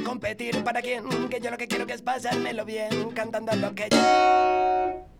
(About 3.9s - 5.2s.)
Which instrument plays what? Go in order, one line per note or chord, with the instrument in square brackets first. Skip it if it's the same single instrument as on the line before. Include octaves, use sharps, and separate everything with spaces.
[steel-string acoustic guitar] C#4 D#4 F#4